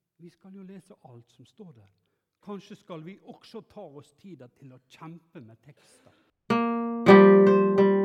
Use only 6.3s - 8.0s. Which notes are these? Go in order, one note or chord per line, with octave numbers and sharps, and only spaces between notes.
A#3
F3 G3 G4
C5
G3